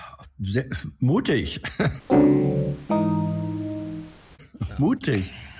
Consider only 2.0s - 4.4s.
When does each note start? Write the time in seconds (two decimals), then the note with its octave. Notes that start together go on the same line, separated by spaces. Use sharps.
2.10 C#2 D3 F#3 C4
2.89 G#2 E3 D#4